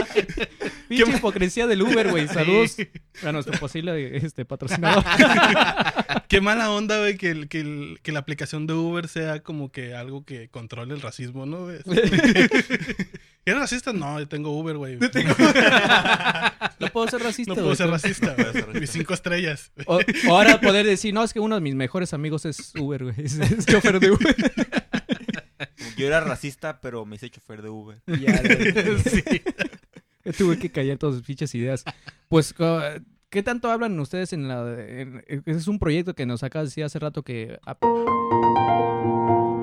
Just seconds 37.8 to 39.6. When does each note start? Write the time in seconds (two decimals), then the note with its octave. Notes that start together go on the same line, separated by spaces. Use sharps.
37.82 A#3 A#5
38.07 A#3 C6
38.31 A#2 A#5
38.43 A#5
38.56 A#2 G5
38.68 F5
38.79 A#3
39.03 A#2
39.28 A#2 F5